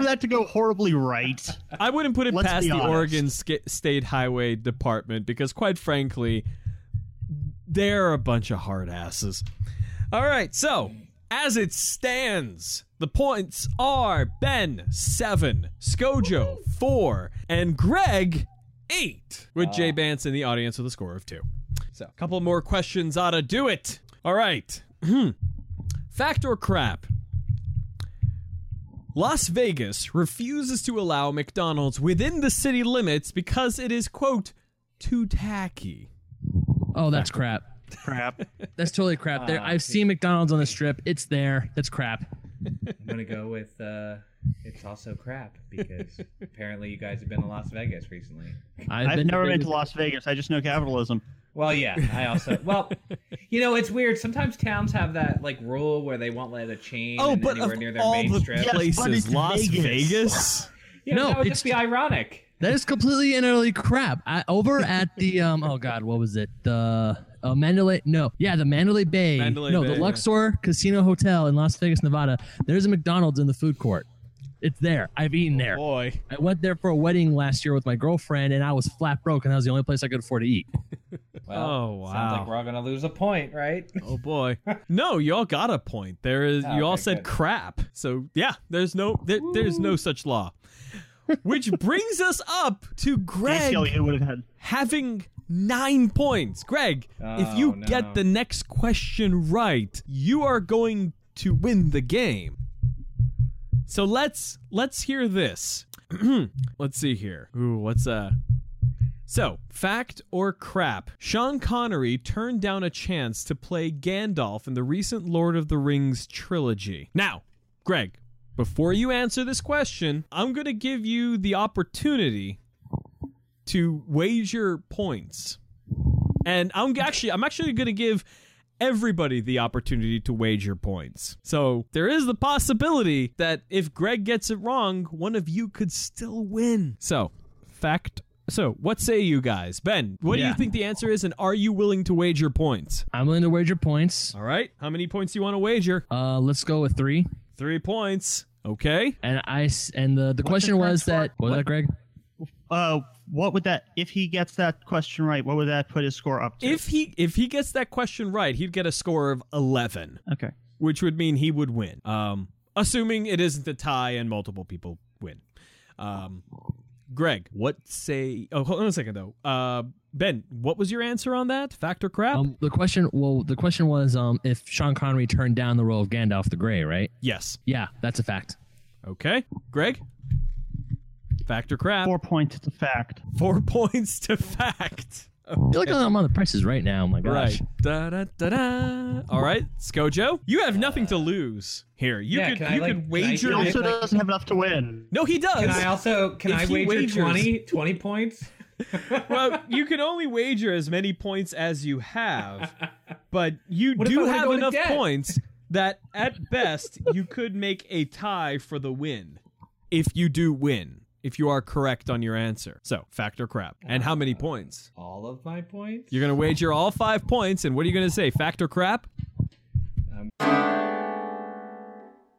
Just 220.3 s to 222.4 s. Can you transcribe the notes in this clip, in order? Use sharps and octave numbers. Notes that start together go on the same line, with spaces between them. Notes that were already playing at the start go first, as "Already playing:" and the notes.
G#3 A3 B3 C#4 D4 G4